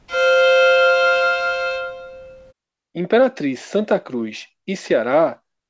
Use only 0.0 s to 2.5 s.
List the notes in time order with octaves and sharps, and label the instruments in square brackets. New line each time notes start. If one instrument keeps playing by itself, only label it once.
[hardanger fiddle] C5 [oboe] F5